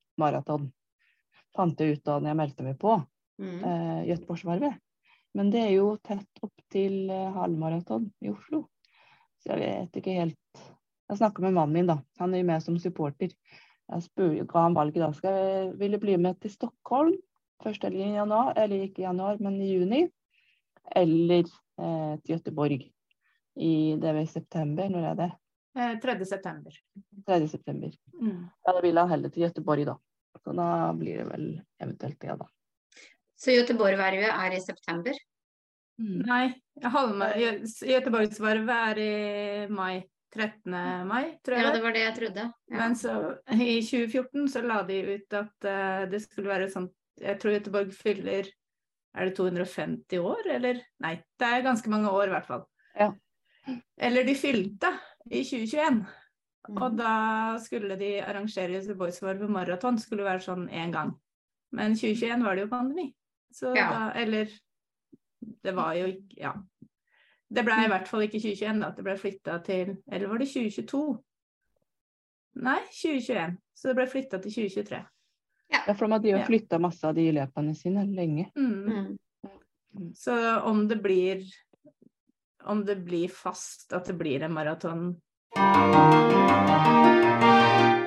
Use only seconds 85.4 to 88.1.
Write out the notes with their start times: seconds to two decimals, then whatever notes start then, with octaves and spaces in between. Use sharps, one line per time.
85.56 G3 F4 A#4
85.74 G2
85.93 D#3
86.12 A#3
86.30 G3 C4 F4
86.48 G2
86.67 D#3 D#4 G4
86.85 A#3
87.04 F4
87.22 A#2
87.41 A#3 D#4 G4
87.60 A#2
87.78 F4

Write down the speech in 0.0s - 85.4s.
maraton. Fant jeg ut av når jeg meldte meg på Mm. eh, Göteborgsvarvet. Men det er jo tett opp til eh, halvmaraton i Oslo. Så jeg vet ikke helt Jeg snakka med mannen min, da. Han er jo med som supporter. Jeg spør, ga han valget da. Skal jeg, vil du bli med til Stockholm første helgen i januar, eller ikke i januar, men i juni? Eller til Göteborg i det var i september? Når er det? Eh, 3. september. 3. september. Mm. Ja, da vil han heller til Göteborg, da. Så da blir det vel eventuelt det, da. Så Göteborg-vervet er i september? Nei, halvma- Gø- Göteborgsvarvet er i mai. 13. mai, tror jeg. Ja, det det var det jeg trodde. Ja. Men så i 2014 så la de ut at uh, det skulle være sånn Jeg tror Göteborg fyller Er det 250 år, eller? Nei, det er ganske mange år, i hvert fall. Ja. Eller de fylte i 2021. Mm. Og da skulle de arrangere The Boys War på maraton, skulle være sånn én gang. Men 2021 var det jo pandemi. Så Ja. da Eller det var jo ikke Ja. Det ble i hvert fall ikke 2021, da. Det ble flytta til Eller var det 2022? Nei, 2021. Så det ble flytta til 2023. Ja, for de har Ja. flytta masse av de løpene sine lenge. Mm. Mm. Så om det blir Om det blir fast at det blir en maraton